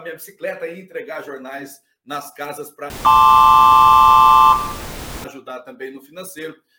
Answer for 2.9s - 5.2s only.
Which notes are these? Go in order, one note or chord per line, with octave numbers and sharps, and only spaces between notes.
A5 C6 D6